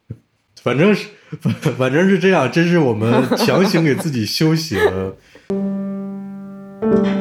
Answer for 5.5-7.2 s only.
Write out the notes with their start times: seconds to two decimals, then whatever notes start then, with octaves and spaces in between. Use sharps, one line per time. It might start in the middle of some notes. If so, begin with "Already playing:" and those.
Already playing: G3
6.82 A3
6.91 G3